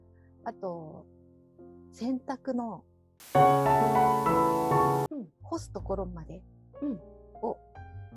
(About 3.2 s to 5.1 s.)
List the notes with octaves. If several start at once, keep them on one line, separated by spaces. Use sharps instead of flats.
C#3 C#5 F#5
E5 A5
A3
F#5 B5
E3 B5 E6
C#3 A5 C#6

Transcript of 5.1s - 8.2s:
干すところまでを